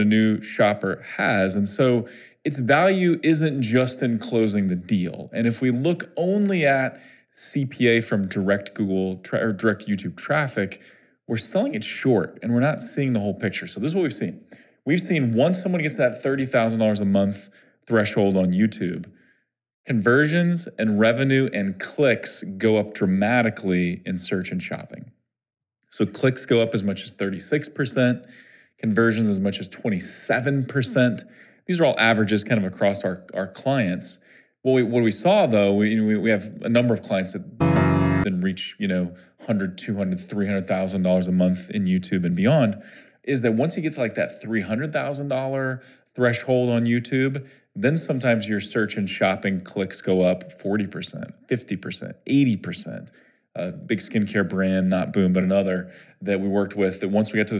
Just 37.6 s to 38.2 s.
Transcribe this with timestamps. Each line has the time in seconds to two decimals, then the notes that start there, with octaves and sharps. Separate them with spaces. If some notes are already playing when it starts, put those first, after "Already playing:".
Already playing: F#2 C#3 E3
37.76 F#2